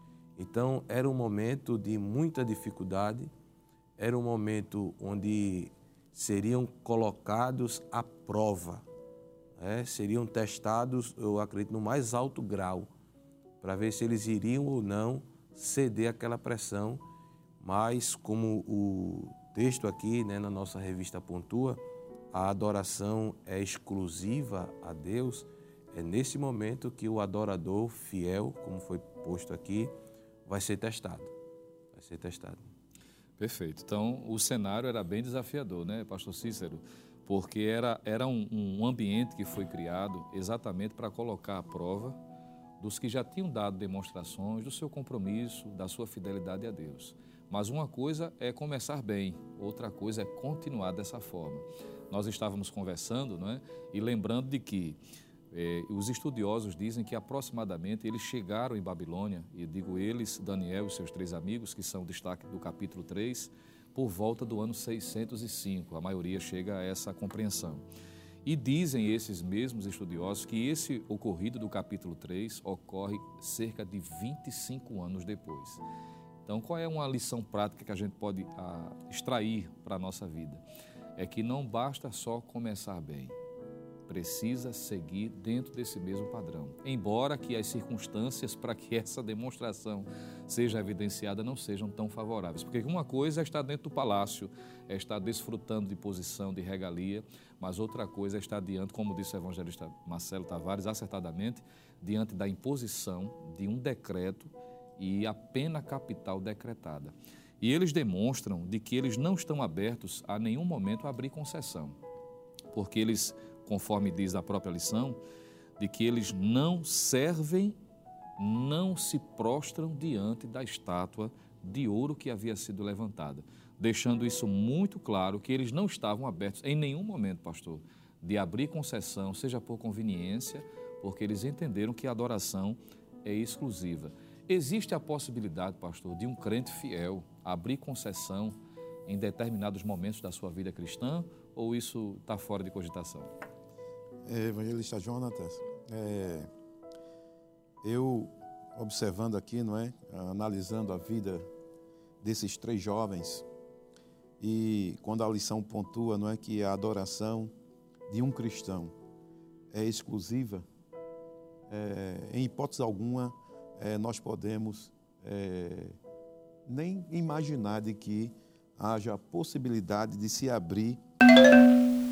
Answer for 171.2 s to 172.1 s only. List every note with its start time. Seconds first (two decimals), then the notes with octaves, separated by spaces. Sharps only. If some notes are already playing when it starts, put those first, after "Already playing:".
171.21 B3
171.29 E5
171.37 C5
171.44 D5
171.52 B3